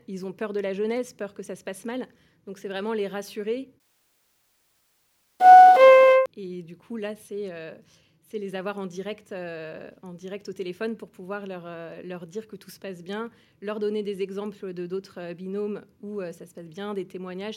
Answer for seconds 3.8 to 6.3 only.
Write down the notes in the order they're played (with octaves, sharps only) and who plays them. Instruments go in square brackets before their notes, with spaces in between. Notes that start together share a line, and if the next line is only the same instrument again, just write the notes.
[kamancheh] F#5
C5